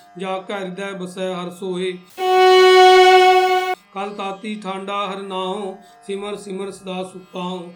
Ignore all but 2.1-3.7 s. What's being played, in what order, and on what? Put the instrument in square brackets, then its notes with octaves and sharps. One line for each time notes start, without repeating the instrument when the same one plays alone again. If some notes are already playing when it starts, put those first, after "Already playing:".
[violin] F#4 F#5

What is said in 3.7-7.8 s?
कल ताती ठांडा हर नाओ सिमर सिमर सदा सुपाओ